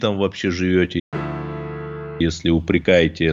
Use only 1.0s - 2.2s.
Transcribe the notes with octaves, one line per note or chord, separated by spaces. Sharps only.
D2 D3 F3 A3 E4